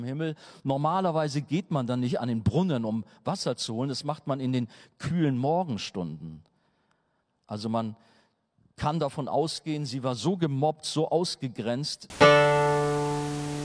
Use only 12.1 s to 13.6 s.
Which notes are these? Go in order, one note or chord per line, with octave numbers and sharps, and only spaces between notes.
D3 D4 A4